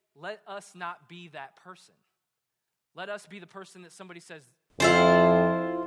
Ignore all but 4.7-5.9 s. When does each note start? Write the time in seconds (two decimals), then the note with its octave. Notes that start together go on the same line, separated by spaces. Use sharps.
4.80 F2 E4 F4 C5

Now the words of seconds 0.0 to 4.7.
let us not be that person. Let us be the person that somebody says,